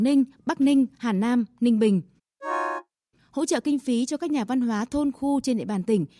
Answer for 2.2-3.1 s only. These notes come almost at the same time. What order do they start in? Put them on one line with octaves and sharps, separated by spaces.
C#5 D#4 F#4 F4 G#5